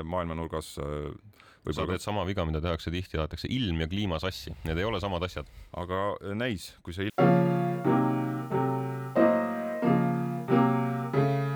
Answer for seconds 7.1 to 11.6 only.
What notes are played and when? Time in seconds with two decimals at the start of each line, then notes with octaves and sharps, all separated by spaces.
7.18 C#3 F3 A#3 C#5 F5
7.84 C3 D#3 F#3 A#3
8.50 C3 F#3 A3
9.15 A2 F#3 A#3 C5 D#5
9.82 C#3 F3 A#3
10.48 C3 F#3 A#3
11.13 C#3 A3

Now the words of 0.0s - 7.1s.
maailmanurgas. sa teed sama viga, mida tehakse tihti, aetakse ilm ja kliima sassi, need ei ole samad asjad. aga näis, kui see